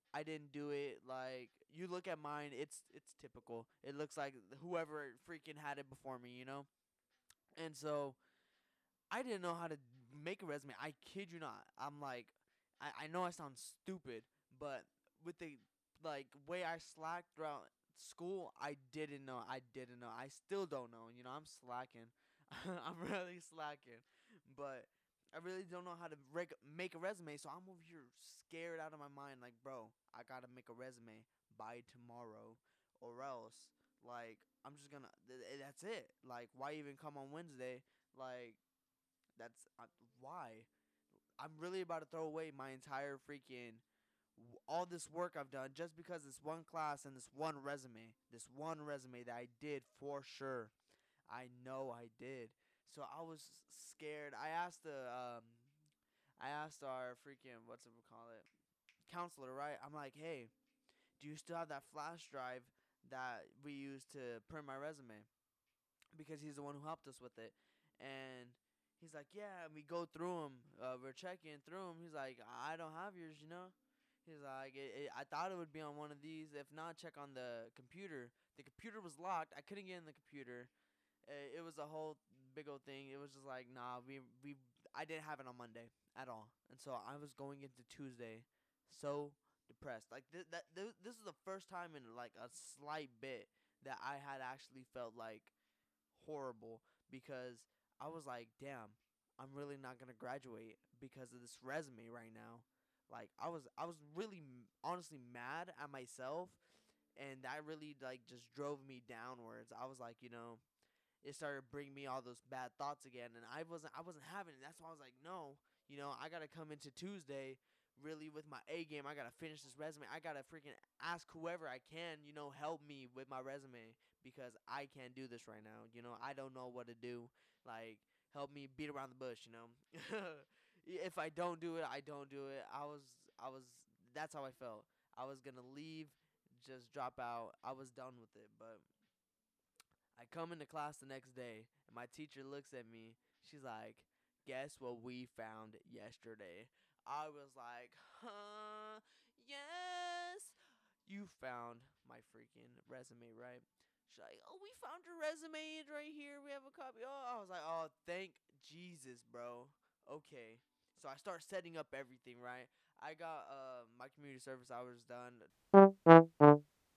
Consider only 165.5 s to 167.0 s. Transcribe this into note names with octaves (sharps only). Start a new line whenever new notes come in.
G3
E3
D3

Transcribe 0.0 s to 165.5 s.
I didn't do it like you look at mine. It's it's typical. It looks like whoever freaking had it before me. You know, and so I didn't know how to make a resume. I kid you not. I'm like, I, I know I sound stupid, but with the like way I slacked throughout school, I didn't know. I didn't know. I still don't know. You know, I'm slacking. I'm really slacking, but I really don't know how to rec- make a resume. So I'm over here scared out of my mind. Like, bro, I gotta make a resume by tomorrow, or else, like, I'm just gonna. Th- th- that's it. Like, why even come on Wednesday? Like, that's uh, why. I'm really about to throw away my entire freaking all this work I've done just because this one class and this one resume, this one resume that I did for sure. I know I did. So I was scared. I asked the um I asked our freaking what's it we call it counselor, right? I'm like, "Hey, do you still have that flash drive that we used to print my resume?" Because he's the one who helped us with it. And he's like, "Yeah." And we go through them. Uh, we're checking through them. He's like, "I don't have yours, you know." He's like, it, it, I thought it would be on one of these. If not, check on the computer. The computer was locked. I couldn't get in the computer. Uh, it was a whole big old thing. It was just like, nah, we we I didn't have it on Monday at all, and so I was going into Tuesday so depressed. Like th- that th- this is the first time in like a slight bit that I had actually felt like horrible because I was like, damn, I'm really not gonna graduate because of this resume right now. Like I was I was really honestly mad at myself, and that really like just drove me downwards. I was like, you know it started bringing me all those bad thoughts again and I wasn't I wasn't having it. That's why I was like, no, you know, I gotta come into Tuesday really with my A game. I gotta finish this resume. I gotta freaking ask whoever I can, you know, help me with my resume because I can't do this right now. You know, I don't know what to do. Like, help me beat around the bush, you know. if I don't do it, I don't do it. I was I was that's how I felt. I was gonna leave, just drop out. I was done with it, but I come into class the next day, and my teacher looks at me. She's like, Guess what we found yesterday? I was like, Huh? Yes. You found my freaking resume, right? She's like, Oh, we found your resume. Right here. We have a copy. Oh, I was like, Oh, thank Jesus, bro. Okay. So I start setting up everything, right? I got uh, my community service hours done.